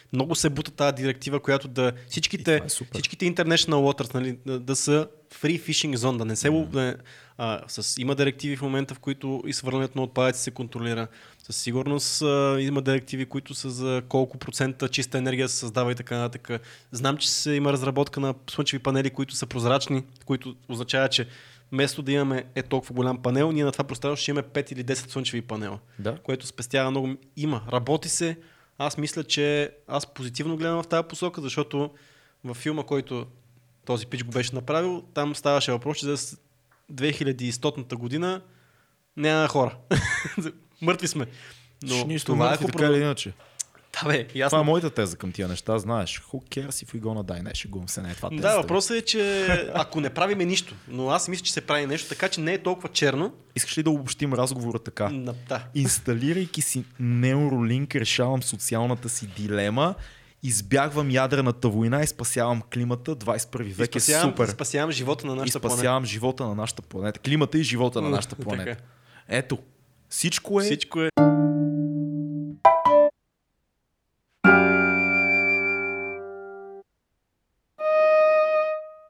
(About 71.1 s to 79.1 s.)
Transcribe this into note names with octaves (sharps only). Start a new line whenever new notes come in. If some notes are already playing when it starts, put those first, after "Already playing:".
D#3 D4 F5
E5 G5 B5
D4 B5
F#2 G3 G4 F5 D7
D#5